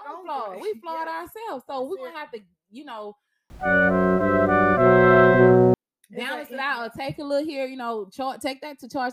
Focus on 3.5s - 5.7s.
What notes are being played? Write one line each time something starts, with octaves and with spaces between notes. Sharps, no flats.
F#2 F#3 D5 F#5
C5 E5
G2 F#3 C5 E5
D5 F#5
B2 F#3 C5 E5
B2 F#3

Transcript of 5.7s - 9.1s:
balance it out or take a little here, you know, char- take that to charge